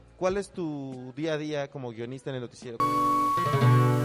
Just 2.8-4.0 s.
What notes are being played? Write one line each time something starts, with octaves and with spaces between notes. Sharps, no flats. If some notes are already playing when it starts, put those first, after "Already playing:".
Already playing: B2 D3 C#6
F3
D3
C#3
B2 D3